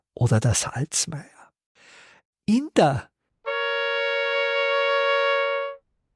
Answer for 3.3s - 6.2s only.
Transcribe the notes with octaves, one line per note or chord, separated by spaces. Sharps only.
A#4 C#5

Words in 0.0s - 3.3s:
oder der Salzmeier. In der